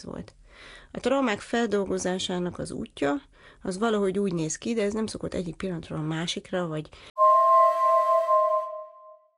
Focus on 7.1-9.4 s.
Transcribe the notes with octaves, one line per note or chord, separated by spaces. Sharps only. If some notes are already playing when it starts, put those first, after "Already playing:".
D#5 E5 C6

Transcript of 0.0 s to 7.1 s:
volt. A traumák feldolgozásának az útja, az valahogy úgy néz ki, de ez nem szokott egyik pillanatról a másikra, vagy